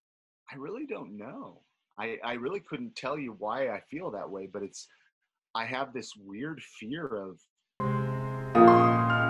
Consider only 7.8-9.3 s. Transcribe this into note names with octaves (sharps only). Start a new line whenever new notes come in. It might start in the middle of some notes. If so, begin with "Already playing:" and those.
Already playing: C3 G#3 C4 C6
A#2 F3 A#3 D#6
C6
D#6
F6